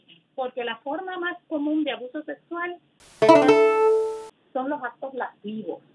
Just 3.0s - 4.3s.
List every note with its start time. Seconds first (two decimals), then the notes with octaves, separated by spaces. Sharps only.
3.22 A3
3.29 E4
3.35 D4
3.42 C4
3.48 A4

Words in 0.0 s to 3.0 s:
Porque la forma más común de abuso sexual